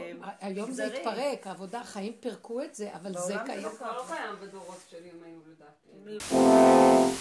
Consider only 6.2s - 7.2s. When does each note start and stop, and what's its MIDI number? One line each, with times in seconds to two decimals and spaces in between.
6.32 7.11 48
6.32 7.11 53
6.32 7.11 57
6.32 7.11 59
6.32 7.11 60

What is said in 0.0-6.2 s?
לא- היום זה. התפרק, העבודה, החיים פירקו את זה, אבל זה בעולם קיים. לא זה כבר לא קיים בדורות שלי, אם היינו לדעתי.